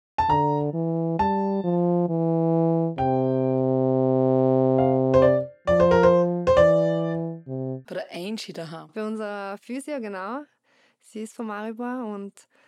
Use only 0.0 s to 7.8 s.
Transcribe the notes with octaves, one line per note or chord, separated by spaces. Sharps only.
A5
D3 A#5
E3
G3 A5
F3
E3
C3 G5
F5
C5
D5
F3 D5
C5
A#4
C5
C5
E3 D5
C3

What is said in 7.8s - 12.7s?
Bei der Einski daheim. Bei unserer Physio, genau. Sie ist von Maribor und